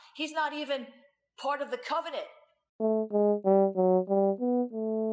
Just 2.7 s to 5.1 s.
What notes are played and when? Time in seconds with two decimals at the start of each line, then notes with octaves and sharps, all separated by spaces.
2.80 A3
3.12 G#3
3.45 G3
3.76 F#3
4.09 G3
4.40 B3
4.73 A3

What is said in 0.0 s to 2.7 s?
He's not even part of the covenant.